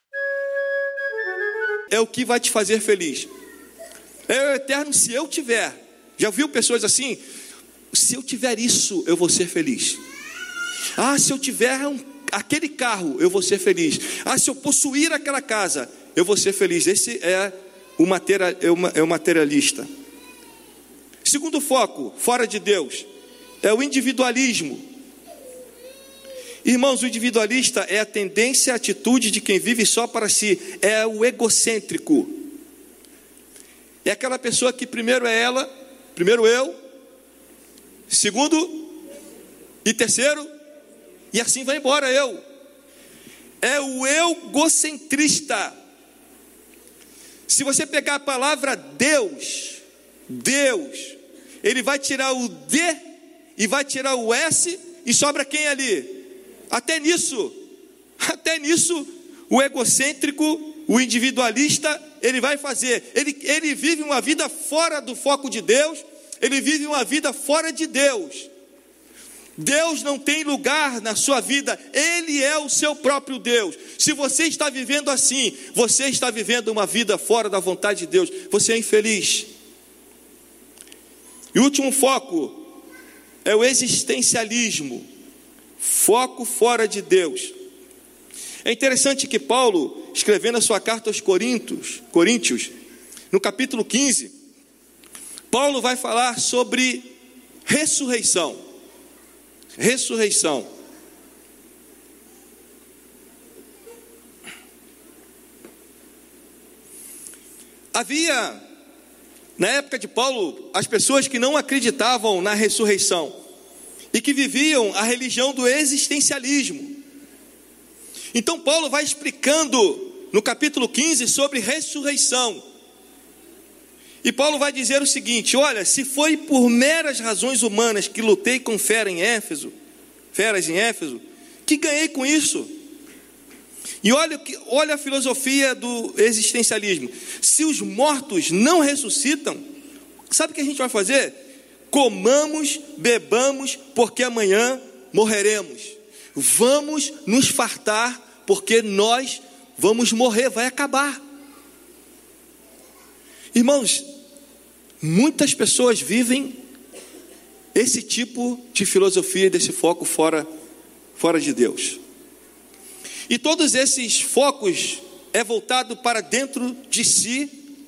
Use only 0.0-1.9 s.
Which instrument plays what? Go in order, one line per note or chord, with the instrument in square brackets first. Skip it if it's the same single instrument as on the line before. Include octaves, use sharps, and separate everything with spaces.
[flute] C#5 [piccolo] G#6
[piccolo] G#6
[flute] C#5 [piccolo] G#6
[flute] A4
[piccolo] A6
[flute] F#4
[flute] G#4 [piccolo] G#6
[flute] A4
[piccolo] F#6
[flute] G#4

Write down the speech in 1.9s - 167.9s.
é o que vai te fazer feliz. É o eterno se eu tiver. Já viu pessoas assim? Se eu tiver isso, eu vou ser feliz. Ah, se eu tiver um, aquele carro, eu vou ser feliz. Ah, se eu possuir aquela casa, eu vou ser feliz. Esse é o, é o materialista. Segundo foco, fora de Deus, é o individualismo. Irmãos, o individualista é a tendência, a atitude de quem vive só para si, é o egocêntrico. É aquela pessoa que primeiro é ela, primeiro eu, segundo e terceiro, e assim vai embora eu. É o egocentrista. Se você pegar a palavra Deus, Deus, ele vai tirar o D e vai tirar o S e sobra quem ali? Até nisso, até nisso, o egocêntrico, o individualista, ele vai fazer. Ele, ele vive uma vida fora do foco de Deus, ele vive uma vida fora de Deus. Deus não tem lugar na sua vida, Ele é o seu próprio Deus. Se você está vivendo assim, você está vivendo uma vida fora da vontade de Deus, você é infeliz. E último foco é o existencialismo foco fora de Deus. É interessante que Paulo, escrevendo a sua carta aos Coríntios, Coríntios, no capítulo 15, Paulo vai falar sobre ressurreição. Ressurreição. Havia, na época de Paulo, as pessoas que não acreditavam na ressurreição e que viviam a religião do existencialismo. Então, Paulo vai explicando no capítulo 15 sobre ressurreição. E Paulo vai dizer o seguinte: olha, se foi por meras razões humanas que lutei com fera em Éfeso, feras em Éfeso, que ganhei com isso. E olha, olha a filosofia do existencialismo. Se os mortos não ressuscitam, sabe o que a gente vai fazer? comamos, bebamos, porque amanhã morreremos. Vamos nos fartar, porque nós vamos morrer, vai acabar. Irmãos, muitas pessoas vivem esse tipo de filosofia, desse foco fora, fora de Deus. E todos esses focos é voltado para dentro de si